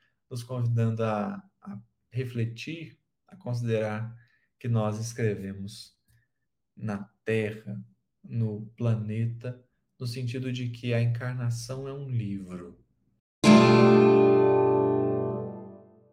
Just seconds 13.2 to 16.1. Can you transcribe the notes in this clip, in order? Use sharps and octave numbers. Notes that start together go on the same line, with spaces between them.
G2 B2 G3 A3 D4 F4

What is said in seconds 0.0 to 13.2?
nos convidando a, a refletir, a considerar que nós escrevemos na terra, no planeta, no sentido de que a encarnação é um livro.